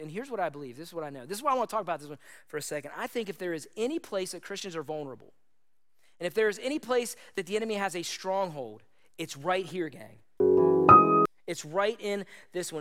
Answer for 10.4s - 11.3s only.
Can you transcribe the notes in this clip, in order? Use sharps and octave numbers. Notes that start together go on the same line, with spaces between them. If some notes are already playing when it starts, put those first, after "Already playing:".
Already playing: F#2 C#3
E3
G#3 D#6